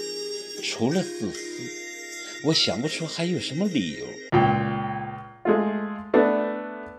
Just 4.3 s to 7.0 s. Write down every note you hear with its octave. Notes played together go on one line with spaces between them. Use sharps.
C#2 A#2 G5
G#3 A3 F4
A3 B3 D4